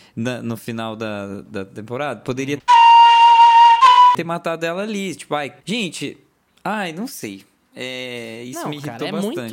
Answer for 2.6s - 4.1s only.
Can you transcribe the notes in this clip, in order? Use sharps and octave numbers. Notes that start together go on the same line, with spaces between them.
B5
A#5
C6
B5